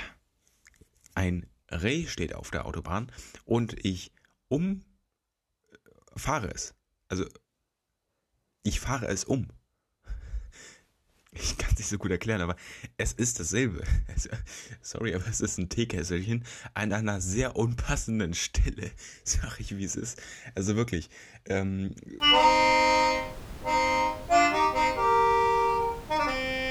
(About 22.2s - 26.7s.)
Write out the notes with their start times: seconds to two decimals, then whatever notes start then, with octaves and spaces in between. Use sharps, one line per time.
22.22 D4
22.33 C4 D#4
23.64 C4 D#4
24.30 D4 F4
24.52 D#4 G4
24.74 C4 D#4
24.97 G4 A#4
26.10 D#4
26.19 D4
26.27 C4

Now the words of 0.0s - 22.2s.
ein Reh steht auf der Autobahn und ich um fahre es. Also ich fahre es um. Ich kann es nicht so gut erklären, aber es ist dasselbe. Also, sorry, aber es ist ein Teekesselchen an einer sehr unpassenden Stelle, sag ich, wie es ist. Also wirklich, ähm,